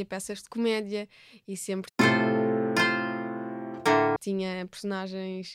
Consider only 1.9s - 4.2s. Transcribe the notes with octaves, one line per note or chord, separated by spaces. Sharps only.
A2 C3 A3 F4 A4 C5
F4 C5
A2 D3 A#3